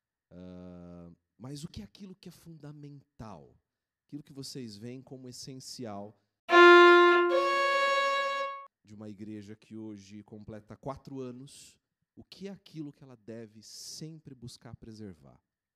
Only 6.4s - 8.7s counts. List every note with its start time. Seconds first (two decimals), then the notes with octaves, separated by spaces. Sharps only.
6.50 F4
7.32 C#5